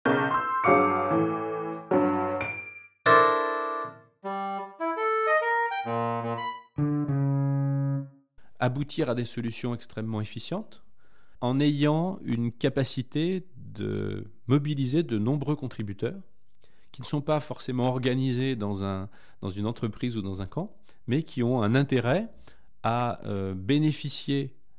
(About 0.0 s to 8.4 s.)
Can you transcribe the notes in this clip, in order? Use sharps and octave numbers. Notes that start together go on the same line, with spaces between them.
B1 C#3 A#4 G6
C6 E6
G2 F#3 G#4 F5 D6 C#7
A2 E3
G2 F#3
D7
D4 E4 A4 A#4 C5
G3
E4
A4
D#5
A#4
G5
A#2
A#2
B5
D3
C#3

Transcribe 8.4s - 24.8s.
aboutir à des solutions extrêmement efficientes en ayant une capacité de mobiliser de nombreux contributeurs qui ne sont pas forcément organisés dans, un, dans une entreprise ou dans un camp, mais qui ont un intérêt à euh, bénéficier